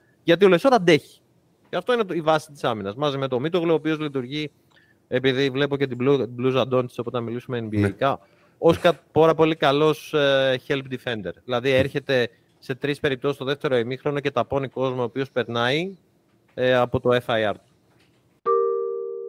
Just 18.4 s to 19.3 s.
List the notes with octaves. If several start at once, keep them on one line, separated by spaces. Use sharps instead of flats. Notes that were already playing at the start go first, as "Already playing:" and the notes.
G4 A#4 D6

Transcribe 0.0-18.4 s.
Γιατί ο Λεσόρ αντέχει. Και αυτό είναι η βάση της άμυνας. Μαζί με το Μίτογλου, ο οποίος λειτουργεί, επειδή βλέπω και την μπλούζα Αντώνη όταν μιλήσουμε NBA, ναι. ως πάρα πολύ καλός ε, help defender. Δηλαδή έρχεται σε τρεις περιπτώσεις το δεύτερο ημίχρονο και ταπώνει κόσμο ο οποίος περνάει ε, από το FIR του.